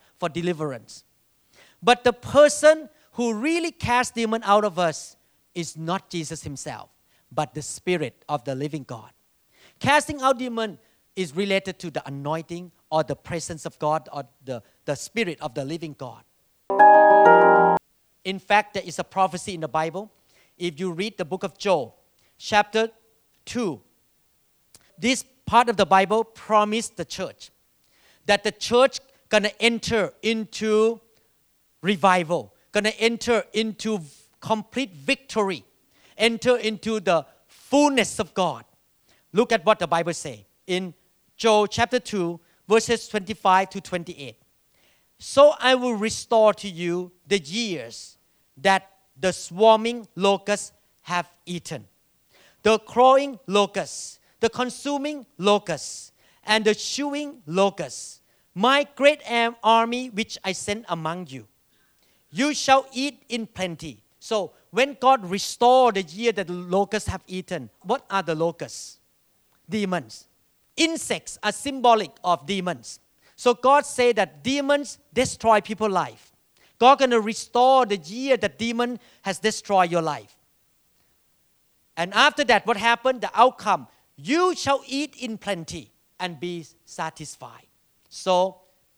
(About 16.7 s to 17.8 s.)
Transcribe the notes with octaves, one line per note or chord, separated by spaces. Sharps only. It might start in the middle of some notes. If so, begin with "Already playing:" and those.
Already playing: G3 C4
D#4 G#5
D#4
G3
F3 A#4
C4
F3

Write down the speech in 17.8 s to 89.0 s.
In fact, there is a prophecy in the Bible. If you read the book of Joel, chapter 2, this part of the Bible promised the church that the church gonna enter into revival, gonna enter into complete victory, enter into the fullness of God. Look at what the Bible say in Joel chapter 2, verses 25 to 28. So I will restore to you the years that the swarming locusts have eaten, the crowing locusts, the consuming locusts, and the chewing locusts, my great army which I sent among you. You shall eat in plenty. So when God restored the year that the locusts have eaten, what are the locusts? Demons. Insects are symbolic of demons. So God said that demons destroy people's life. God gonna restore the year that demon has destroyed your life. And after that, what happened? The outcome, you shall eat in plenty and be satisfied. So